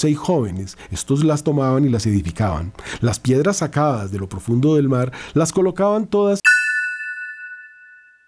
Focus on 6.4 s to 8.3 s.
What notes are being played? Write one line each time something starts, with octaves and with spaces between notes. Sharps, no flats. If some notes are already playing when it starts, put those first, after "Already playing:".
F#6 A6 E7